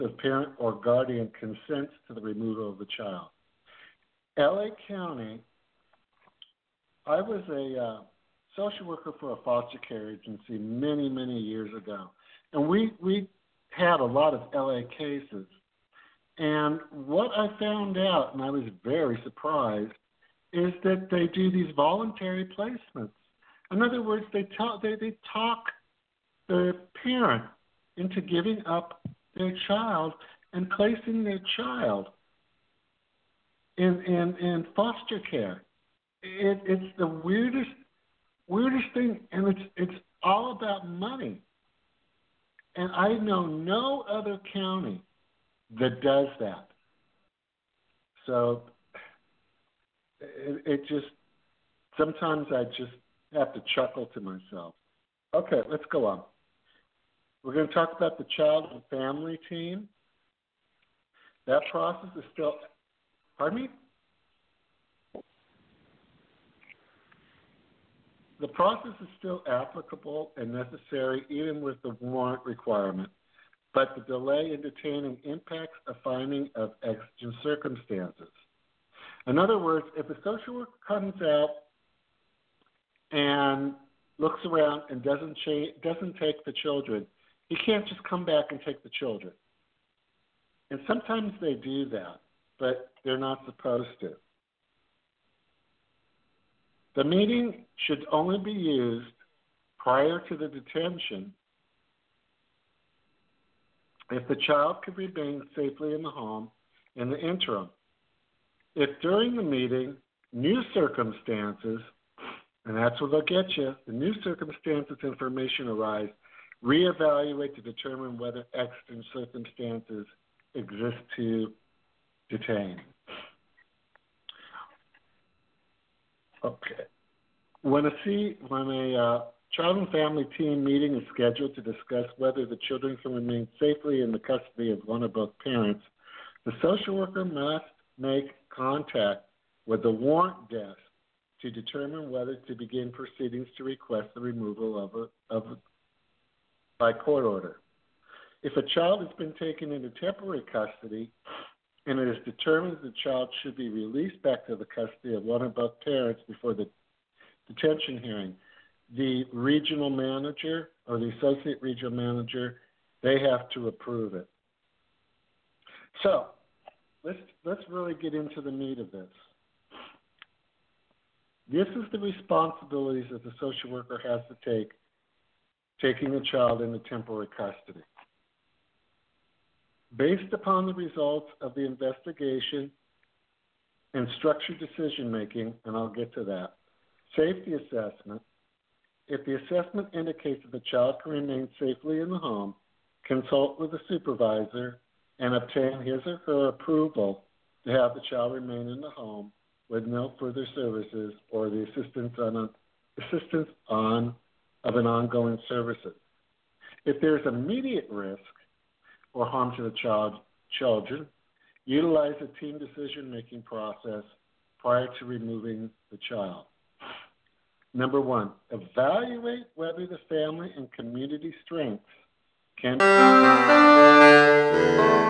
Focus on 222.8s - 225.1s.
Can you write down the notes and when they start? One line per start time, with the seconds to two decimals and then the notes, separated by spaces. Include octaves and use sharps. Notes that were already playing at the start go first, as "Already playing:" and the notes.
Already playing: G3
222.97 C4
223.23 B2
223.48 D4
223.74 D3
224.00 D3
224.26 D3
224.50 E2
224.77 A3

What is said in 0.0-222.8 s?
a parent or guardian consents to the removal of the child. LA County, I was a uh, social worker for a foster care agency many, many years ago. And we, we had a lot of LA cases and what I found out, and I was very surprised, is that they do these voluntary placements. In other words, they talk, they, they talk the parent into giving up their child and placing their child in in, in foster care. It, it's the weirdest weirdest thing, and it's it's all about money. And I know no other county that does that. So it, it just sometimes I just have to chuckle to myself. Okay, let's go on. We're going to talk about the child and family team. That process is still. Pardon me. The process is still applicable and necessary even with the warrant requirement, but the delay in detaining impacts a finding of exigent circumstances. In other words, if a social worker comes out and looks around and doesn't cha- doesn't take the children, he can't just come back and take the children. And sometimes they do that, but they're not supposed to. The meeting should only be used prior to the detention if the child could remain safely in the home in the interim. If during the meeting new circumstances, and that's what they'll get you, the new circumstances information arise, reevaluate to determine whether exigent circumstances exist to detain. Okay. When a, C, when a uh, child and family team meeting is scheduled to discuss whether the children can remain safely in the custody of one or both parents, the social worker must make contact with the warrant desk to determine whether to begin proceedings to request the removal of a, of by court order. If a child has been taken into temporary custody and it is determined the child should be released back to the custody of one or both parents before the detention hearing, the regional manager or the associate regional manager, they have to approve it. So let's let's really get into the meat of this. This is the responsibilities that the social worker has to take taking a child into temporary custody based upon the results of the investigation and structured decision making, and I'll get to that, safety assessment, if the assessment indicates that the child can remain safely in the home, consult with the supervisor and obtain his or her approval to have the child remain in the home with no further services or the assistance on a, assistance on of an ongoing services. If there is immediate risk, or harm to the child, children, utilize the team decision making process prior to removing the child. Number one, evaluate whether the family and community strengths can